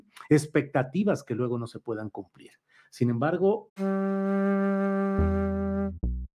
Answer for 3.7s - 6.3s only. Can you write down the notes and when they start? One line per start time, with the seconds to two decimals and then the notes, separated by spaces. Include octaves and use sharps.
3.78 G3
5.18 E2
6.03 B1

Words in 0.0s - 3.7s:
expectativas que luego no se puedan cumplir. Sin embargo,